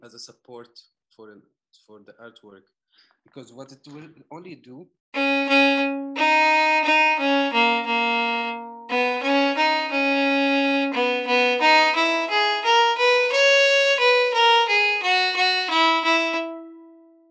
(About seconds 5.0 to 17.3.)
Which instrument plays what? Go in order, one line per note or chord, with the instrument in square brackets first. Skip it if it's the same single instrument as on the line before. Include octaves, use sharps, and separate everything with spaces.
[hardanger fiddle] C#4
C#4
D#4
D#4
C#4
A#3
A#3
B3
C#4
D#4
C#4
B3
B3
D#4
E4
G#4
A#4
B4
C#5
B4
A#4
G#4
F#4
F#4
E4
E4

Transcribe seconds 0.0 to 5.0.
as a support for an, for the artwork, because what it will only do,